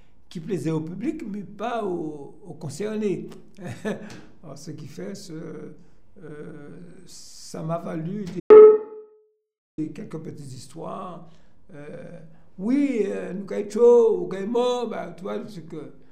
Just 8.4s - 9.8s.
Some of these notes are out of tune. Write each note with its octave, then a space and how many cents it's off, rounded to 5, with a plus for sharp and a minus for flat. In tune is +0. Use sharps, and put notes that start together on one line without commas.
A4 -40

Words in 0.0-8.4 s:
qui plaisaient au public, mais pas aux concernés. Alors ce qui fait, euh, ça m'a valu